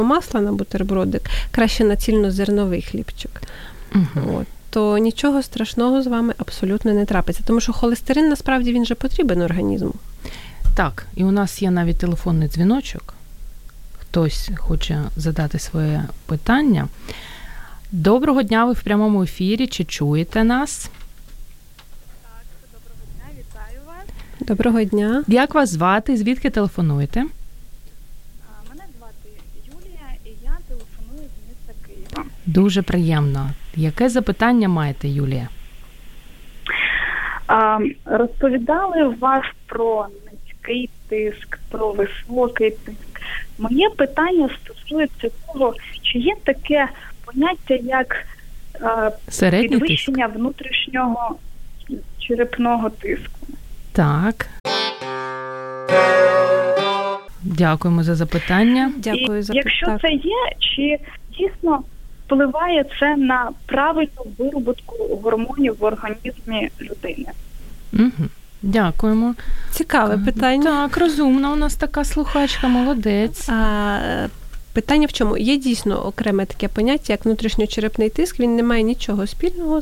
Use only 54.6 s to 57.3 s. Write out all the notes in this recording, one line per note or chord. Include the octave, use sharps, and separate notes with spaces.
G3 A3 C4
C3
B2 F#3 G#3 C#5
G3 G4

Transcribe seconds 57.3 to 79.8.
дякуємо за запитання. Дякую І за Якщо так. це є, чи дійсно впливає це на правильну вироботку гормонів в організмі людини. Угу. Дякуємо. Цікаве питання. Так, розумна у нас така слухачка, молодець. А, Питання в чому? Є дійсно окреме таке поняття, як внутрішньочерепний тиск, він не має нічого спільного